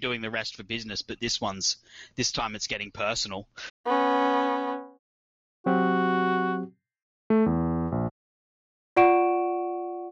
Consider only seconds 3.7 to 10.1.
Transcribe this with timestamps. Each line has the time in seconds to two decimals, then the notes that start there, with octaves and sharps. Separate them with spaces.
3.86 B3 C#4
5.66 F#3 C4 F#4 G4
7.30 A3
7.46 E2
7.92 A#1
8.96 F4 D5 F#5 C#6 D7 E7